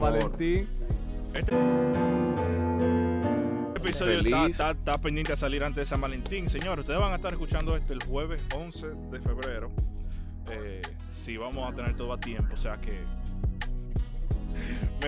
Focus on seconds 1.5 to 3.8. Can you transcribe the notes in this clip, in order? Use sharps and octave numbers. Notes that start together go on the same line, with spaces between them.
D#2 D3 F3 B3
D#2 D3 F3 B3
F2 F3 B3
F2 F3 B3
B2 A#3 D4 F4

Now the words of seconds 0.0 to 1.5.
Valentín. Este